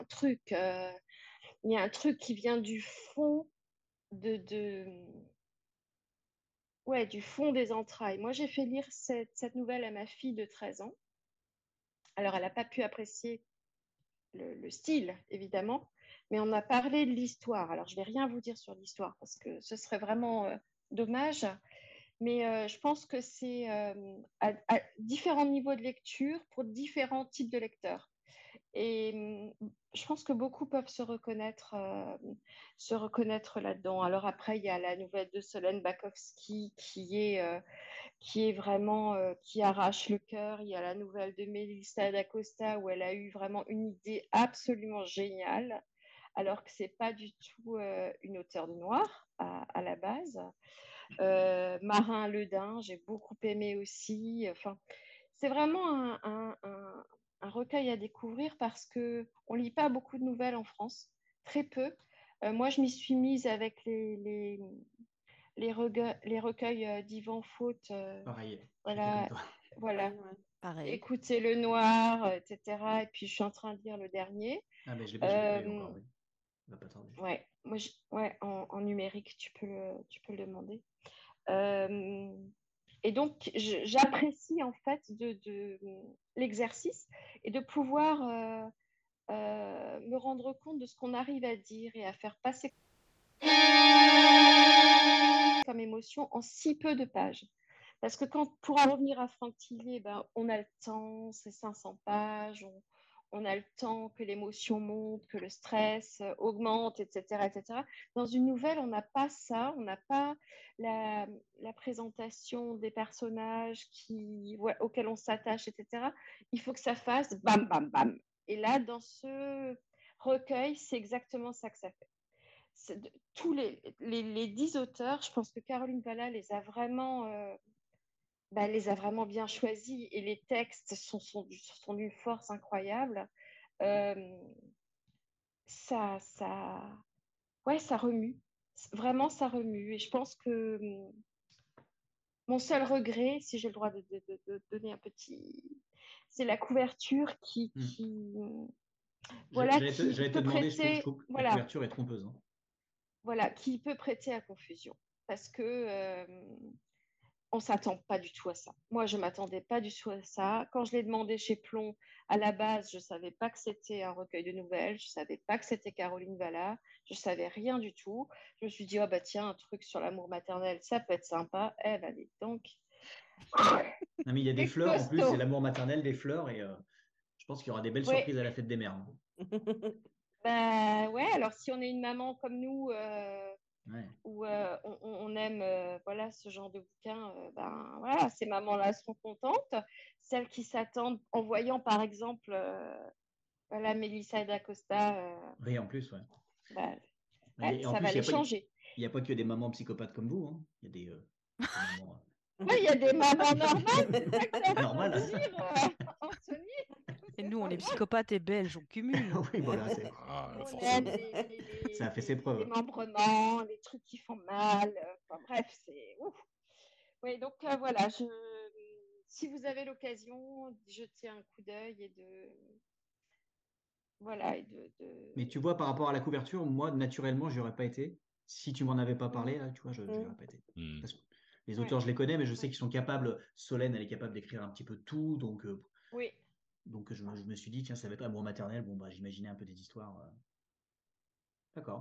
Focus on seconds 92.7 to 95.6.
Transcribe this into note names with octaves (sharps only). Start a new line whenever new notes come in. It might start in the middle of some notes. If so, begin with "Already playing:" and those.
D4 D#4 G#5 A6 D7